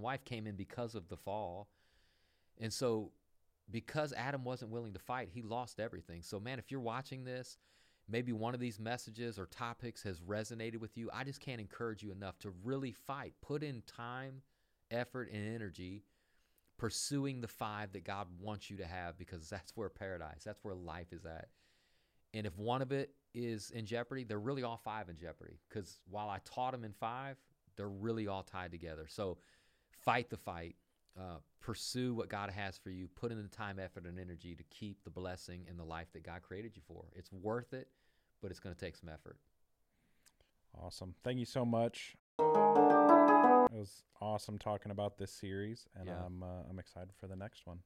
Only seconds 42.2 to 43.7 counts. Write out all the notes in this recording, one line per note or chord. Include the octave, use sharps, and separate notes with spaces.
D#3
G#3
D3
G4
E4
G#4
B3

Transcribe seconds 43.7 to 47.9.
It was awesome talking about this series, and Yeah. I'm uh, I'm excited for the next one.